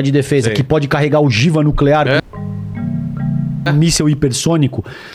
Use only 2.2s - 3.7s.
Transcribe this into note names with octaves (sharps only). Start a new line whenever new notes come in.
G#2 D#3 G3
C#3 E3 G3 A#3
C#3 E3 G3 A#3